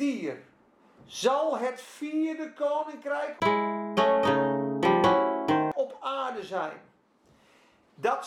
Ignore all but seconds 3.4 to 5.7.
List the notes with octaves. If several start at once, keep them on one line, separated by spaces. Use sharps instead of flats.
G#3 E4
A3 C#4 D#5
C#3 D#4 D#5
F3 G3
C#4 E4 F#4
D#3 C5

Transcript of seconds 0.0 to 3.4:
dier zal het vierde koninkrijk